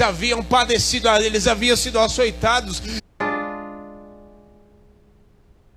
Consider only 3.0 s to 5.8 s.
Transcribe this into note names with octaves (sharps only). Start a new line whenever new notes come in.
G#3 D4 F4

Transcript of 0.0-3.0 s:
haviam padecido, eles haviam sido açoitados,